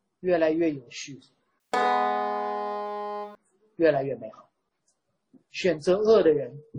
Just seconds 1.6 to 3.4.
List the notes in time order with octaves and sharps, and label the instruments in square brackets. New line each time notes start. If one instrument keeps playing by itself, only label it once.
[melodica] G#3 [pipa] B3